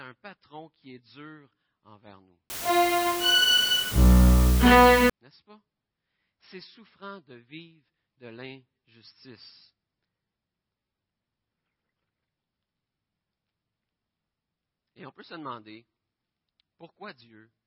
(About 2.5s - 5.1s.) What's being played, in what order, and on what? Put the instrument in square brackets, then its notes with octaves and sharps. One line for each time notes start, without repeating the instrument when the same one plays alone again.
[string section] F4
F#6
B1
B3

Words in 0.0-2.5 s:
à un patron qui est dur envers nous,